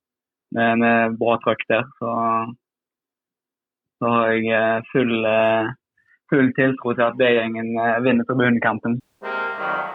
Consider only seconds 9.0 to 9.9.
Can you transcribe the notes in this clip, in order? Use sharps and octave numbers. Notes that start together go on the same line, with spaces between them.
C3 G#3 A#3 C4
F2 D#3 F#3 G3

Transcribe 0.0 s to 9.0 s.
med, med bra trøkk der. Så, så har jeg eh, full, eh, full tiltro til at B-gjengen eh, vinner tribunekampen.